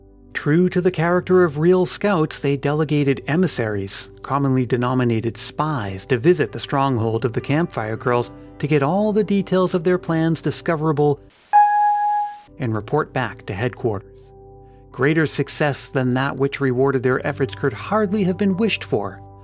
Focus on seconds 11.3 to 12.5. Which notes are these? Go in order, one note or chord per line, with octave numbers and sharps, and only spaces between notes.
G#5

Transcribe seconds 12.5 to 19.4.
and report back to headquarters. Greater success than that which rewarded their efforts could hardly have been wished for.